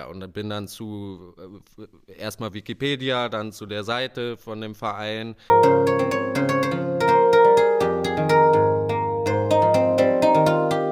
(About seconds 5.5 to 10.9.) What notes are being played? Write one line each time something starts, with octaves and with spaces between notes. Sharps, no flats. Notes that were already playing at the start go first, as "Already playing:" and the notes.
Already playing: G#2 F3 G#4 A#4
C#3 C5
C#5
C4
C#5
C#3 C5
C#5
C5
F3
A#4
A#3 C5
A#4
G3
G#4
F2 G4
G#4
D#3
A#4
G#2
A#3
G#2 C5
D#4
F3
C4
G3 C4
D#4
D#3
F4
G4